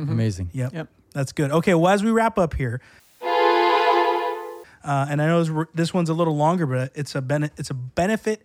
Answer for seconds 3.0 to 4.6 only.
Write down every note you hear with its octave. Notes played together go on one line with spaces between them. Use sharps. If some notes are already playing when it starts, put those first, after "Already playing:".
F4 G#4 A4 B4